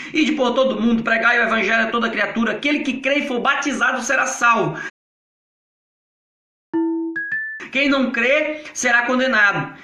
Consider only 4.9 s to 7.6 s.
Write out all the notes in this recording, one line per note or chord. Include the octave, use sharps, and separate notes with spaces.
E4
G#6
A6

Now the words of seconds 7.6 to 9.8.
Quem não crê será condenado.